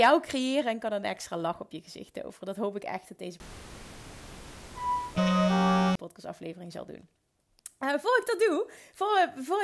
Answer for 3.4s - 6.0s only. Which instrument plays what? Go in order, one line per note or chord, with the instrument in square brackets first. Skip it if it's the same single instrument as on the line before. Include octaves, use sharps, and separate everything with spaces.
[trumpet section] B5
[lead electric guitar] F#3 C#5 [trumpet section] C5 D#5
[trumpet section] A#3 C#4 G4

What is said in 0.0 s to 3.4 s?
jou creëren. En kan een extra lach op je gezicht over. Dat hoop ik echt dat deze